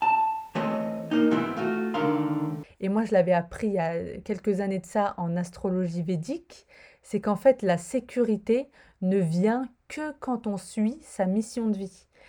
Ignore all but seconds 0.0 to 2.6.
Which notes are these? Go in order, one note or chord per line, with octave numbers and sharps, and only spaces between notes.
A5
E3 A3 C4 C#5 D#5
A#3 D#4
G#2 E3 B3 C4 E4
A3 F4 F#4
C#2 D3 D#3 A#4 F5 C6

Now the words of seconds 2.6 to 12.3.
Et moi, je l'avais appris il y a quelques années de ça en astrologie védique c'est qu'en fait la sécurité ne vient que quand on suit sa mission de vie.